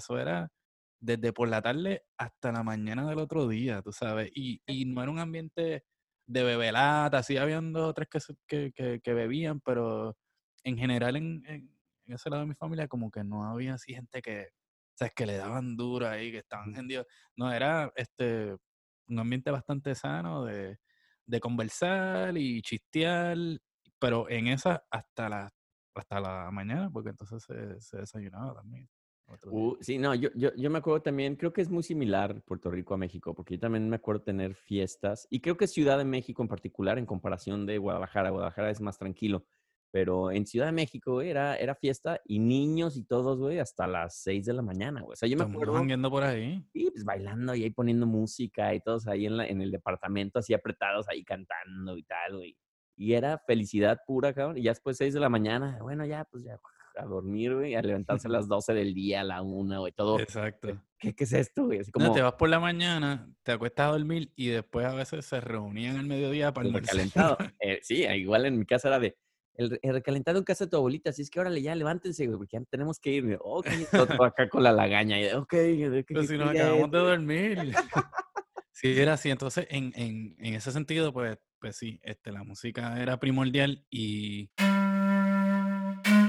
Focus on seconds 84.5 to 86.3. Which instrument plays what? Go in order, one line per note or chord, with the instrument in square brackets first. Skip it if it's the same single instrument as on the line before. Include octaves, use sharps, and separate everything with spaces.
[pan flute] G3
G#3